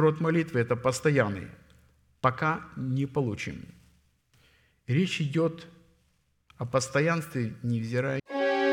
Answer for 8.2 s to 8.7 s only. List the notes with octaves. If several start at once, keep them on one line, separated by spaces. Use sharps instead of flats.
C#4 G4 C#5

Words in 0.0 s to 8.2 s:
род молитвы– это постоянный, пока не получим. Речь идет о постоянстве, невзирая